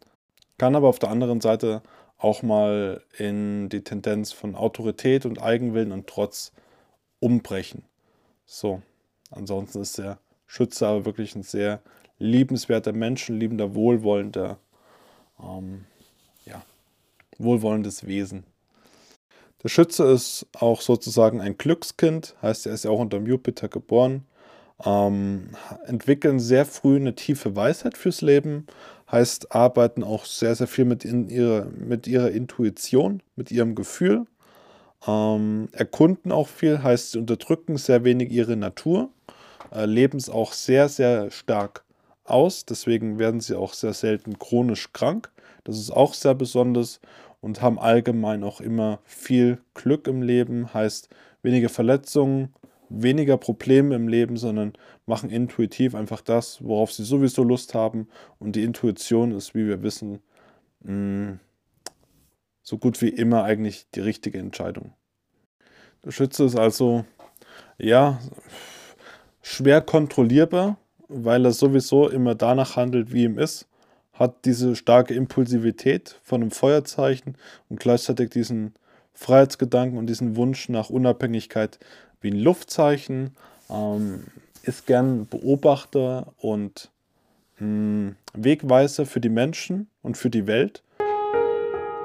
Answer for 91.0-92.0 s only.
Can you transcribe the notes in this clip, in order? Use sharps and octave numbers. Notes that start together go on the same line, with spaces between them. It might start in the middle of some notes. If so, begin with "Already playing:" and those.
Already playing: G#4
A#4
G#4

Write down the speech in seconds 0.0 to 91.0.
Kann aber auf der anderen Seite auch mal in die Tendenz von Autorität und Eigenwillen und Trotz umbrechen. So, ansonsten ist der Schütze aber wirklich ein sehr liebenswerter menschenliebender, wohlwollender ähm, ja, wohlwollendes Wesen. Der Schütze ist auch sozusagen ein Glückskind, heißt er ist ja auch unter Jupiter geboren, ähm, entwickeln sehr früh eine tiefe Weisheit fürs Leben, heißt arbeiten auch sehr, sehr viel mit, in ihrer, mit ihrer Intuition, mit ihrem Gefühl, ähm, erkunden auch viel, heißt sie unterdrücken sehr wenig ihre Natur, äh, leben es auch sehr, sehr stark aus. Deswegen werden sie auch sehr selten chronisch krank. Das ist auch sehr besonders und haben allgemein auch immer viel Glück im Leben. Heißt weniger Verletzungen, weniger Probleme im Leben, sondern machen intuitiv einfach das, worauf sie sowieso Lust haben. Und die Intuition ist, wie wir wissen, mm, so gut wie immer eigentlich die richtige Entscheidung. Der Schütze ist also ja schwer kontrollierbar, weil er sowieso immer danach handelt, wie ihm ist, hat diese starke Impulsivität von einem Feuerzeichen und gleichzeitig diesen Freiheitsgedanken und diesen Wunsch nach Unabhängigkeit wie ein Luftzeichen, ähm, ist gern Beobachter und mh, hm, Wegweiser für die Menschen und für die Welt.